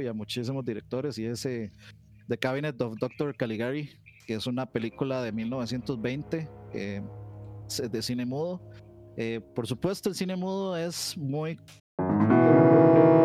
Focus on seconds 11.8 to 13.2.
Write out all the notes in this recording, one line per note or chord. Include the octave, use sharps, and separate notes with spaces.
F#2
G#2
A2
B2 E3
D#3
C#3
D#3
D#3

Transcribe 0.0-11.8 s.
y a muchísimos directores y ese The Cabinet of Dr. Caligari, que es una película de 1920 eh, de cine mudo. Eh, por supuesto, el cine mudo es muy